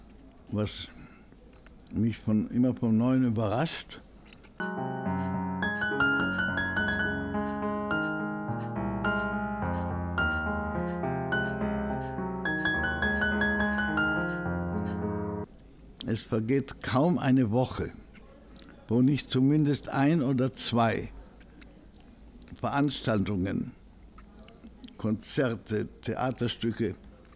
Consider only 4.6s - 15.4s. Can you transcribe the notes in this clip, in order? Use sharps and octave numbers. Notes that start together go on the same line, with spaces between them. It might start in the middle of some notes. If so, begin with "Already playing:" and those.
Already playing: F#3 G#3 F#6
C3
F#2
F#2
G#3 G#6
F#6
C#3
F6
F#1 F6
F#6
F#2
G#6
C#2 F#6
G#6
F#6
C#3
G#3
G#3
D#3 F6
G#3
A#2
C2
G#3 F6
G#3
F2
F2
D#2 F6
G#3
F3
C3
C#2 F#6
C#2
C3
F#3
D#3 G#6
G#6
D#2
F#6
C#2 G#6
F#6
C#2
G#6
G#3 G#6
F#6
D#3
F6
F3
F2
G#2
G#2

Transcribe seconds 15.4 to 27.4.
Es vergeht kaum eine Woche, wo nicht zumindest ein oder zwei Veranstaltungen, Konzerte, Theaterstücke